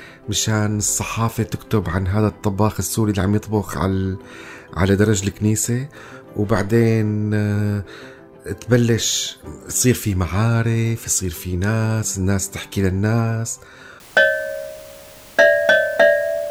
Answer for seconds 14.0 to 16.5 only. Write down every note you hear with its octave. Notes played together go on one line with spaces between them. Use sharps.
C#5 D#5
D5 E5
C#5 D#5
D5 E5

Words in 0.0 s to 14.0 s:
مشان الصحافة تكتب عن هذا الطباخ السوري اللي عم يطبخ على على درج الكنيسة. وبعدين آه تبلش تصير في معارف يصير في ناس الناس تحكي للناس